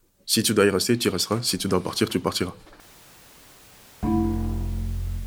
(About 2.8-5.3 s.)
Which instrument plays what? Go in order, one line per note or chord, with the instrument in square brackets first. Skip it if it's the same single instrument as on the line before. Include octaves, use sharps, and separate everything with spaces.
[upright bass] F1 F4 [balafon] A3 D4 E4